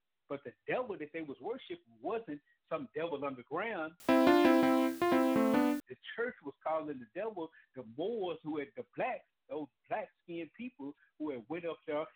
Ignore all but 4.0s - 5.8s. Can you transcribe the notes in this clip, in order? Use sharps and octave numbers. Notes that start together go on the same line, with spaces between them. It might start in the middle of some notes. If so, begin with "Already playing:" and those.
C4 E4
D4 F4
C4 E4
C4 E4
F4
C4 E4
A3 C4
B3 D4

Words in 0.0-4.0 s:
But the devil that they was worshiping wasn't some devil underground.